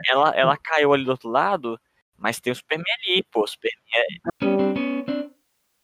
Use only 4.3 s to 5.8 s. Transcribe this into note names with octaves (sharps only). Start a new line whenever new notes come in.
G3 B3 C#4
C4 D4
B3 C#4
C4 D4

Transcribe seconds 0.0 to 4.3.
ela ela caiu ali do outro lado, mas tem o Superman ali, pô. O Superman é...